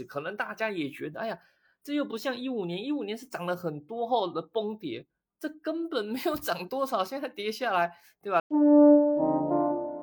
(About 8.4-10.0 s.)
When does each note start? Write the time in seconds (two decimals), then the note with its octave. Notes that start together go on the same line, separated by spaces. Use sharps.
8.52 D4
9.17 D#2 D3 F3 C4 D#4
9.49 D4 F4